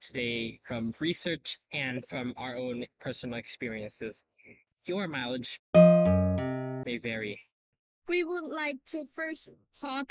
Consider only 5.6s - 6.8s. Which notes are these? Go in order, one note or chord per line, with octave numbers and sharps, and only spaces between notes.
F3 D#5
F#2
C3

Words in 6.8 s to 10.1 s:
may vary. We would like to first talk